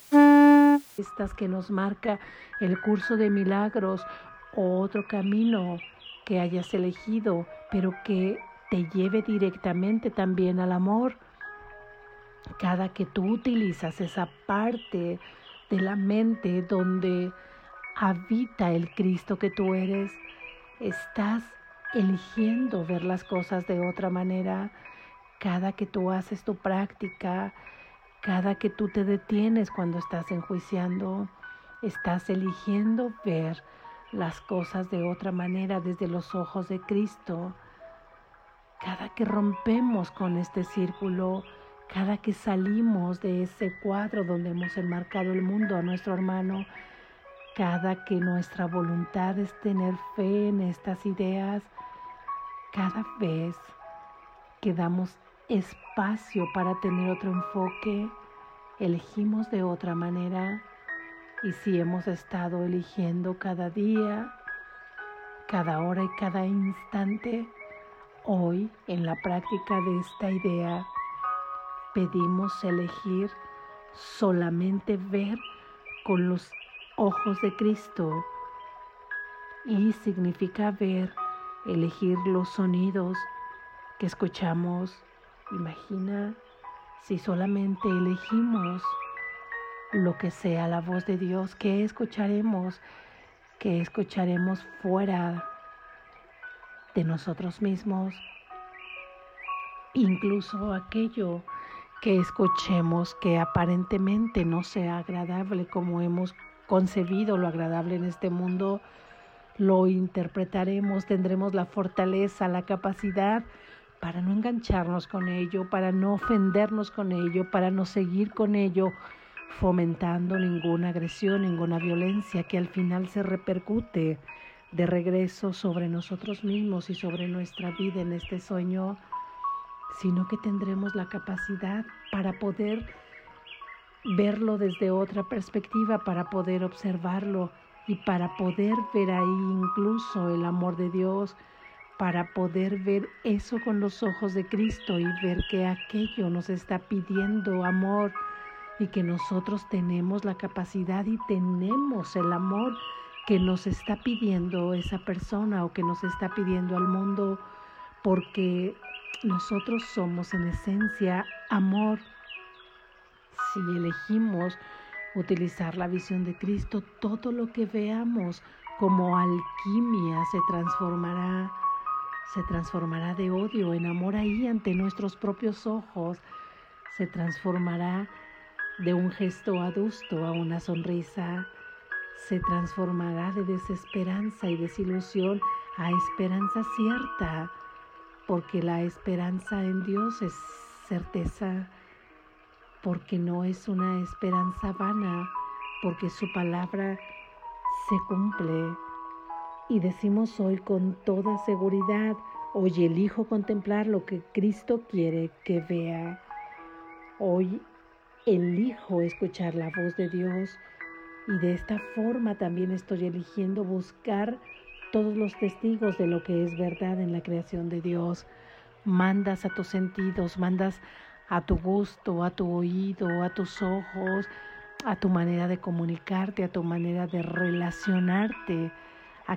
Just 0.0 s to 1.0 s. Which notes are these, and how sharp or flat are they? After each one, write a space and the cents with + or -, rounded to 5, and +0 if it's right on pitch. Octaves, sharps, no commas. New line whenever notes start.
D4 -25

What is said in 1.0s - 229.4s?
estas que nos marca el curso de milagros o otro camino que hayas elegido, pero que te lleve directamente también al amor. Cada que tú utilizas esa parte de la mente donde habita el Cristo que tú eres, estás eligiendo ver las cosas de otra manera cada que tú haces tu práctica, cada que tú te detienes cuando estás enjuiciando, estás eligiendo ver las cosas de otra manera desde los ojos de Cristo. Cada que rompemos con este círculo, cada que salimos de ese cuadro donde hemos enmarcado el mundo a nuestro hermano, cada que nuestra voluntad es tener fe en estas ideas, cada vez que damos espacio para tener otro enfoque, elegimos de otra manera y si hemos estado eligiendo cada día, cada hora y cada instante, hoy en la práctica de esta idea pedimos elegir solamente ver con los ojos de Cristo y significa ver, elegir los sonidos que escuchamos. Imagina si solamente elegimos lo que sea la voz de Dios, que escucharemos, que escucharemos fuera de nosotros mismos, incluso aquello que escuchemos que aparentemente no sea agradable como hemos concebido lo agradable en este mundo, lo interpretaremos, tendremos la fortaleza, la capacidad para no engancharnos con ello, para no ofendernos con ello, para no seguir con ello, fomentando ninguna agresión, ninguna violencia que al final se repercute de regreso sobre nosotros mismos y sobre nuestra vida en este sueño, sino que tendremos la capacidad para poder verlo desde otra perspectiva, para poder observarlo y para poder ver ahí incluso el amor de Dios, para poder ver eso con los ojos de Cristo y ver que aquello nos está pidiendo amor y que nosotros tenemos la capacidad y tenemos el amor que nos está pidiendo esa persona o que nos está pidiendo al mundo, porque nosotros somos en esencia amor. Si elegimos utilizar la visión de Cristo, todo lo que veamos como alquimia se transformará, se transformará de odio en amor ahí ante nuestros propios ojos, se transformará de un gesto adusto a una sonrisa, se transformará de desesperanza y desilusión a esperanza cierta, porque la esperanza en Dios es certeza porque no es una esperanza vana, porque su palabra se cumple. Y decimos hoy con toda seguridad, hoy elijo contemplar lo que Cristo quiere que vea. Hoy elijo escuchar la voz de Dios y de esta forma también estoy eligiendo buscar todos los testigos de lo que es verdad en la creación de Dios. Mandas a tus sentidos, mandas a tu gusto, a tu oído, a tus ojos, a tu manera de comunicarte, a tu manera de relacionarte, a